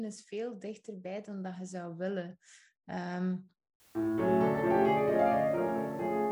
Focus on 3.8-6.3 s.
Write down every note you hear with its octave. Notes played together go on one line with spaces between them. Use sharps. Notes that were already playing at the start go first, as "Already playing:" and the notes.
A2
F#3 A3 C#4
D3 A4
A4
F3 A3 C#4
G4
D3 G#4
D5
F3 A3 C#4 D#5
F5
D5
D3 D#5
F3 A3 C#4 A#4
D3 A4
F3 A3 C#4 G#4